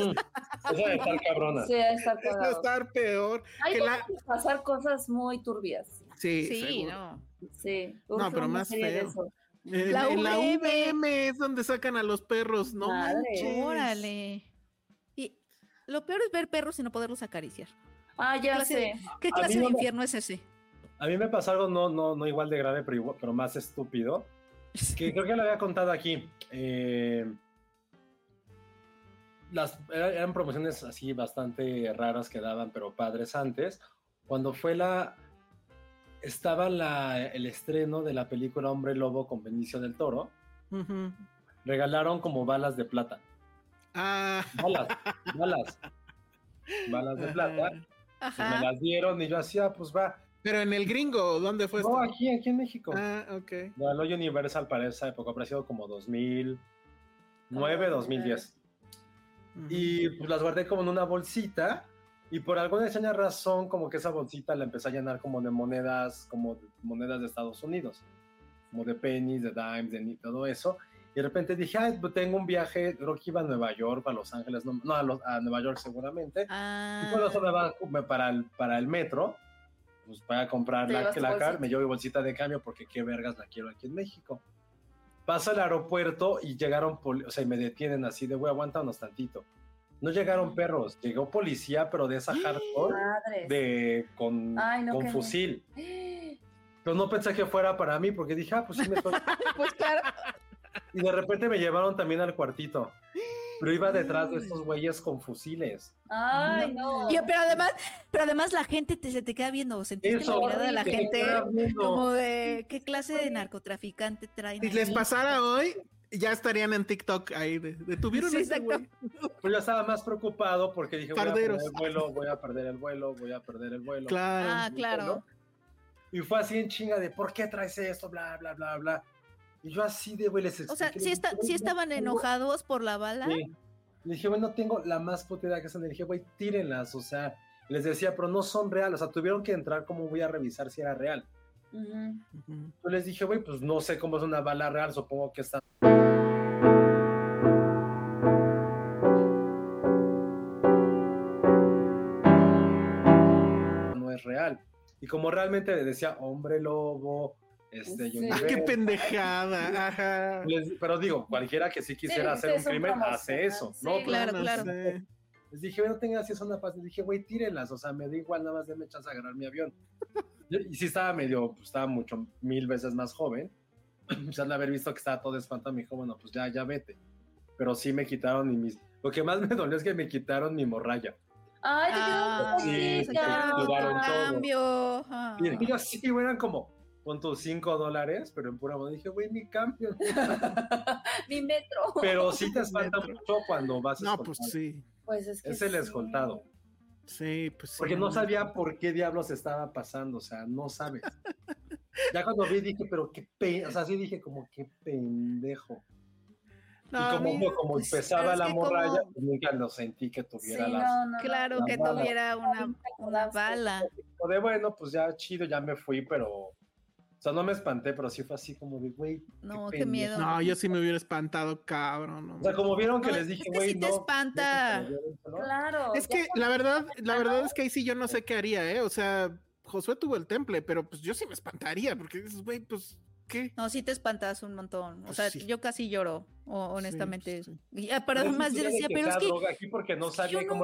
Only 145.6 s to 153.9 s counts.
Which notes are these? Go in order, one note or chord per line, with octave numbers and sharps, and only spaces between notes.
B2 A3 E4 A4
B2 A3 E4 A4
B2 A3 E4 A4
B2 A3 E4 A4
F#3 C#4 G4 B4
F#3 C#4 G4 B4
F#3 C#4 G4 B4
F#3 C#4 G4 B4
F#2 E3 G3
F#2 E3 G3